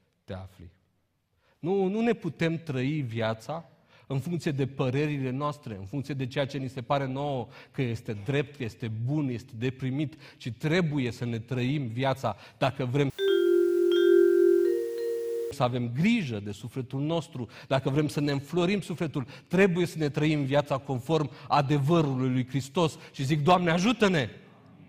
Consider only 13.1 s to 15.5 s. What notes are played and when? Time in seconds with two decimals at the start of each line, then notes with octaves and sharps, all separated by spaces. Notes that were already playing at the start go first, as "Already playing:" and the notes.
13.19 G4
13.28 F4
13.92 F4
13.96 G4
14.65 A#4
14.98 A#4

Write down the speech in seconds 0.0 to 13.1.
te afli. Nu, nu ne putem trăi viața în funcție de părerile noastre, în funcție de ceea ce ni se pare nouă că este drept, că este bun, este deprimit, ci trebuie să ne trăim viața dacă vrem